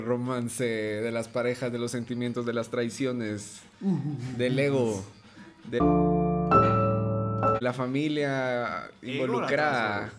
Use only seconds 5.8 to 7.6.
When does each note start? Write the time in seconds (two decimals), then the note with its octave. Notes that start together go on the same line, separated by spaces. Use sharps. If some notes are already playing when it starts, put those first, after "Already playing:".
Already playing: D2 D3 F3 D6
6.51 A2 G3 C#4 E6
7.43 A3 C#4 E6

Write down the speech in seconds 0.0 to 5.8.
romance, de las parejas, de los sentimientos, de las traiciones, del ego, de